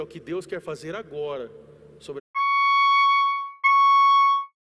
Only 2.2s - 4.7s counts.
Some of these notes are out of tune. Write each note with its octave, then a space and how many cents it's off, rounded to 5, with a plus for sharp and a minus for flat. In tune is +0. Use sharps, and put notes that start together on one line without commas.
C#6 +10
C#6 +0